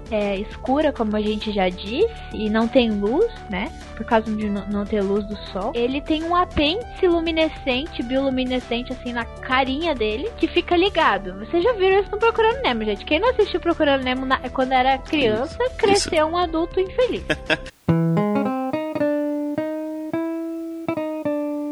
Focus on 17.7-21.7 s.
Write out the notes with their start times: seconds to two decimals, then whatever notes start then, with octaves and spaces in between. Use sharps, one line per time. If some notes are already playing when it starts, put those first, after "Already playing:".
17.89 E3
18.17 G#3
18.35 C#4
18.45 C4
18.73 D#4
18.95 D#4
19.00 D4
19.58 D#4
20.13 E4
20.89 E4
20.97 D#4
21.25 D4